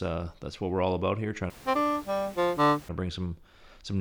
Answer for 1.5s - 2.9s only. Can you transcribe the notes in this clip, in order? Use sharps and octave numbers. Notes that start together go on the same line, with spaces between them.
C4
D4
G3
F3
D3